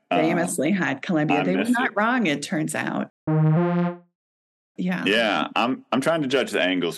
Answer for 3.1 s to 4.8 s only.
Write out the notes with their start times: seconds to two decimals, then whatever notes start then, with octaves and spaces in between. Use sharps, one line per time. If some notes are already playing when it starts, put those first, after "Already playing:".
3.27 D#3
3.57 F3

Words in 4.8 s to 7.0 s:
Yeah. Yeah. I'm I'm trying to judge the angles.